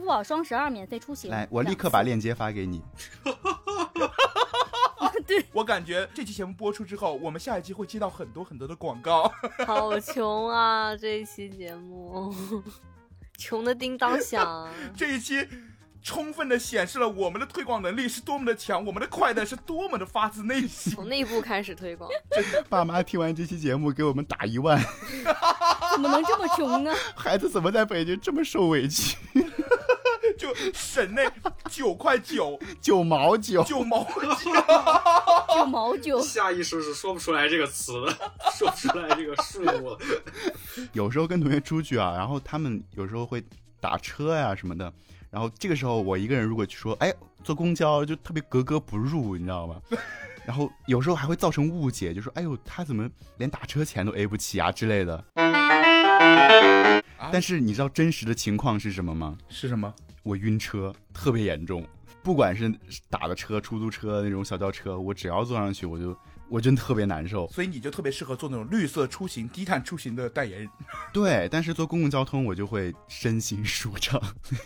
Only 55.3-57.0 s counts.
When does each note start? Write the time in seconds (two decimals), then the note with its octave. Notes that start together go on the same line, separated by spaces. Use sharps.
55.37 E3
55.53 D4
55.69 D#3
55.82 E4
56.03 G3
56.19 E3
56.36 C#3
56.49 A3
56.61 G2
56.83 G#2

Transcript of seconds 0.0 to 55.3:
付宝双十二免费出行。来，我立刻把链接发给你。我感觉这期节目播出之后，我们下一期会接到很多很多的广告。好穷啊！这一期节目，穷的叮当响。这一期充分的显示了我们的推广能力是多么的强，我们的快乐是多么的发自内心。从内部开始推广，爸妈听完这期节目给我们打一万，怎么能这么穷呢？孩子怎么在北京这么受委屈？就省内九块九九毛九，九毛九，九毛九 下意识是说不出来这个词的，说不出来这个数目。有时候跟同学出去啊，然后他们有时候会打车呀、什么的，然后这个时候我一个人如果去说，哎，坐公交就特别格格不入，你知道吗？然后有时候还会造成误解，就说，哎呦，他怎么 连打车钱都 A 不起啊之类的。